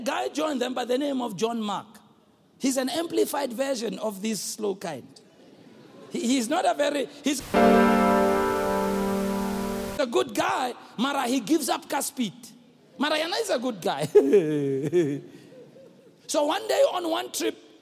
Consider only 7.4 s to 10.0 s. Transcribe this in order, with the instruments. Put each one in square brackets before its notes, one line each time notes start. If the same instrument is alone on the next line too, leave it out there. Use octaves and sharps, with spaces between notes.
[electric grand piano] G3 A#3 D4 A4 C5 F5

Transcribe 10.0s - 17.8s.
a good guy, Mara, he gives up car speed. Mariana is a good guy. so one day on one trip,